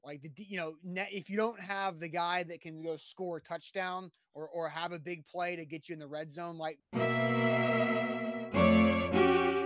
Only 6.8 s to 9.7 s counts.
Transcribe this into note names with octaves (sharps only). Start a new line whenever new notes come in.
B2 A#3 E5
F2 A3 C#5 D5
C#4 F#4 G4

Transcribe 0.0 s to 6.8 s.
Like the, you know, if you don't have the guy that can go score a touchdown or or have a big play to get you in the red zone like